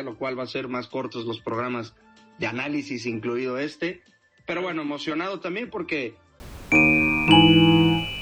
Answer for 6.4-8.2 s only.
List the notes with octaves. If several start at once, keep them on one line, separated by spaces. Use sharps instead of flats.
D#2 D7 D#7
G#2 E3 G#5 E7 F#7